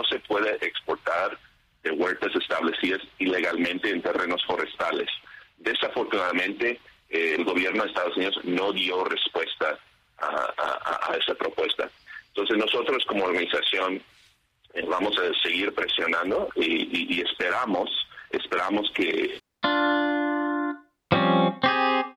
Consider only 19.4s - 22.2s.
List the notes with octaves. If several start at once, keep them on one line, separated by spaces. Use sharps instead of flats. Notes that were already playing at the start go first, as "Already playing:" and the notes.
D4 F4
F3 G3 C4 C#4
C4 G4 G#4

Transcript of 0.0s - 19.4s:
se puede exportar de huertas establecidas ilegalmente en terrenos forestales. Desafortunadamente, eh, el gobierno de Estados Unidos no dio respuesta a, esa propuesta. Entonces nosotros como organización eh, vamos a seguir presionando y, esperamos esperamos que